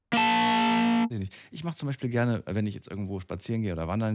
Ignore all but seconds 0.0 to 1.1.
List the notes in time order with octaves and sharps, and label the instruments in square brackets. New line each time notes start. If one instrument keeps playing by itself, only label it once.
[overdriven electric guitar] A#3 A5